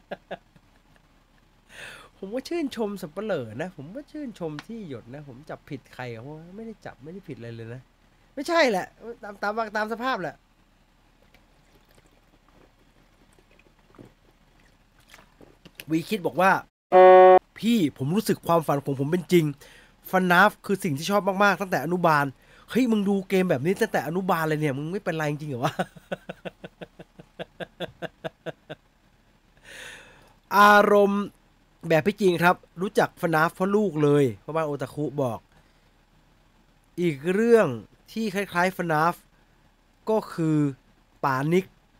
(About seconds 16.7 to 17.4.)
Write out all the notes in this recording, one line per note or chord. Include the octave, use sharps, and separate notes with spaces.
F#3